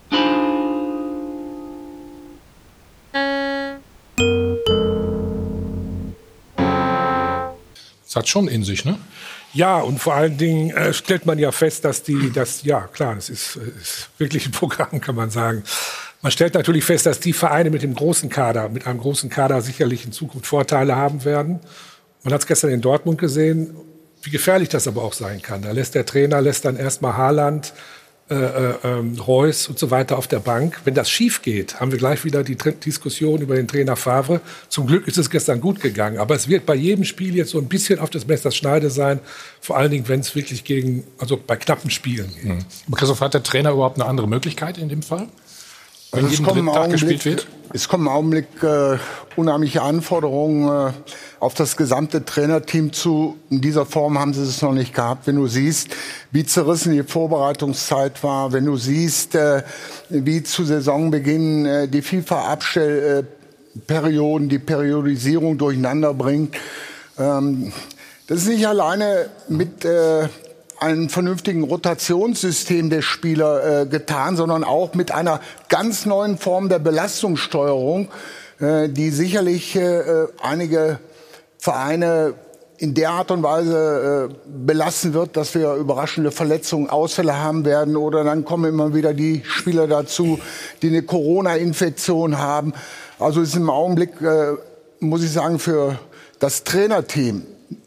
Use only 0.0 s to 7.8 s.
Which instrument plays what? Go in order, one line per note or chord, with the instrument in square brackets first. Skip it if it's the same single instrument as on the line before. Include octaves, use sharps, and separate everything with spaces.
[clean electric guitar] D4 D#4 F4 G#4 C5 B5
[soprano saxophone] C#4
[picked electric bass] F#2 B3 [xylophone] A#4 D#7
[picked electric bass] F#1 F2 G#3 [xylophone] A4
[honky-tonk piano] F2 C#3 F#3 [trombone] C4